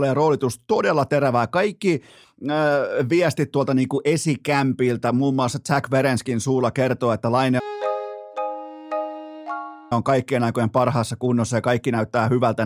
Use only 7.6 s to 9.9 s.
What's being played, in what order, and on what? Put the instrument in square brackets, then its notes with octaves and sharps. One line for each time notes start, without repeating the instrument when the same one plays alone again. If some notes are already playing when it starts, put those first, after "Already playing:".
Already playing: [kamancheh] G#4
[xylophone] C5 D#5 G#5 D#6
[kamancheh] D#4 [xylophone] C5 D#5 G#5 D#6
[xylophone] C5 D#5 G#5 D#6
F5 G#5 C#6 F6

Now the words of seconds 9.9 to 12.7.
on kaikkien aikojen parhaassa kunnossa ja kaikki näyttää hyvältä,